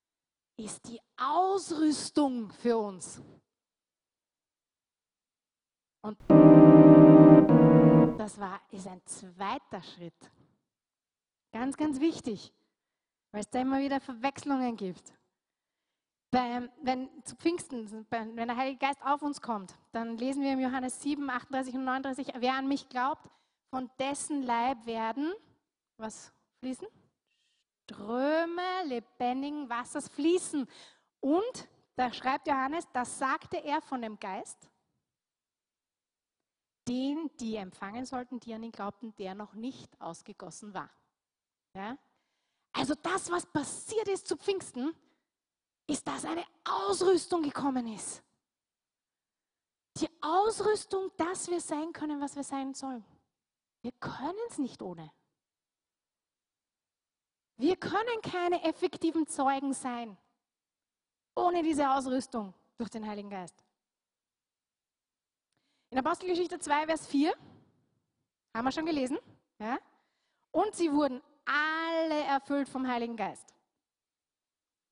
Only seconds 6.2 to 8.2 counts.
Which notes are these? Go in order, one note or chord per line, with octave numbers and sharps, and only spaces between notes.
D#3 E3 G3 C4 D4 D#4
D#3 E3 A#3 B3 C#4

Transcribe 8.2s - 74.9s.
das war, ist ein zweiter Schritt. Ganz, ganz wichtig, weil es da immer wieder Verwechslungen gibt. Bei, wenn zu Pfingsten, wenn der Heilige Geist auf uns kommt, dann lesen wir im Johannes 7, 38 und 39, wer an mich glaubt, von dessen Leib werden, was fließen? Ströme lebendigen Wassers fließen. Und, da schreibt Johannes, das sagte er von dem Geist, den, die empfangen sollten, die an ihn glaubten, der noch nicht ausgegossen war. Ja? Also das, was passiert ist zu Pfingsten, ist, dass eine Ausrüstung gekommen ist. Die Ausrüstung, dass wir sein können, was wir sein sollen. Wir können es nicht ohne. Wir können keine effektiven Zeugen sein ohne diese Ausrüstung durch den Heiligen Geist. In Apostelgeschichte 2, Vers 4, haben wir schon gelesen, ja? und sie wurden alle erfüllt vom Heiligen Geist.